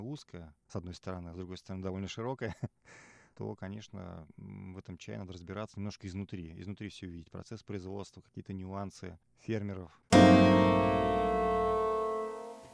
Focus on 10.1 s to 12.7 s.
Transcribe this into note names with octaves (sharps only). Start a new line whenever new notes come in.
A#1 G2 F#3 A3 A#3 C4 D#4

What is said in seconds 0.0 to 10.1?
узкая, с одной стороны, а с другой стороны довольно широкая, то, конечно, в этом чае надо разбираться немножко изнутри. Изнутри все увидеть. Процесс производства, какие-то нюансы фермеров.